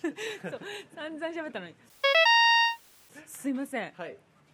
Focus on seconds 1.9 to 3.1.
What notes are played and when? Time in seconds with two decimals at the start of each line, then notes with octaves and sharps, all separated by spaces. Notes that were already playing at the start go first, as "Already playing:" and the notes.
2.04 C#5
2.15 E5
2.26 A#5